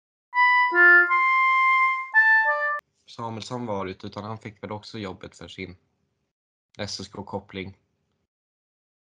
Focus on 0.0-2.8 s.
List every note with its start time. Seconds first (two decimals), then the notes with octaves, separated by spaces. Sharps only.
0.35 B5
0.74 F4
1.11 C6
2.15 A5
2.48 D5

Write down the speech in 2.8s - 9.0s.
Samuelsson varit utan han fick väl också jobbet för sin SSK-koppling.